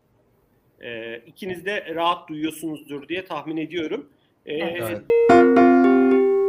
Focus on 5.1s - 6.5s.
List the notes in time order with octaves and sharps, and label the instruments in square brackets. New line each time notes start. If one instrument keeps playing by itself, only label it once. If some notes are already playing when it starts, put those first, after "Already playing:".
Already playing: [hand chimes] A#4
[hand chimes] C4 [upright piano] F4
[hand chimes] C4 [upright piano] F4
[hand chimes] G4
G4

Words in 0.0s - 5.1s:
E, ikiniz de rahat duyuyorsunuzdur diye tahmin ediyorum. Ee, evet.